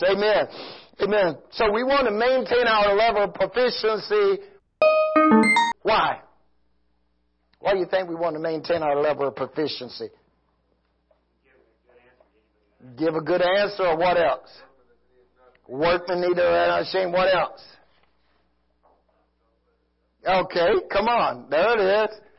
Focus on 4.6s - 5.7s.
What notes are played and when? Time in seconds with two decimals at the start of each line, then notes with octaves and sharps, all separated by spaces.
4.82 D#5
5.16 D#4
5.31 A3
5.43 C7
5.56 A#5